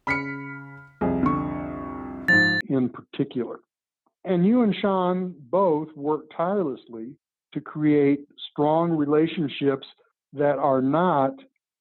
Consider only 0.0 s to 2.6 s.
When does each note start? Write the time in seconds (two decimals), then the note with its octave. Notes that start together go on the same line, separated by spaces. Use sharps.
0.07 C#3 B5 F6 B6 C#7
1.01 C2 F2 G#4
1.23 D3 C#6
2.28 G#2 F3 A6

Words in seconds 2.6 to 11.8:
in particular. And you and Sean both work tirelessly to create strong relationships that are not